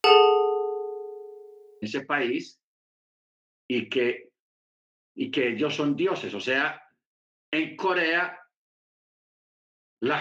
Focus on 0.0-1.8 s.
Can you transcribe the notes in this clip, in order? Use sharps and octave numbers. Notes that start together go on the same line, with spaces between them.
G#4 A4 F#5 A5